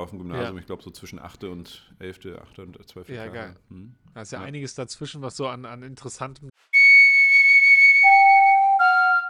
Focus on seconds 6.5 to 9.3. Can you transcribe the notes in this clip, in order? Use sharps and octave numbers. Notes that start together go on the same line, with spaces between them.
C#7
G5
F#5 F6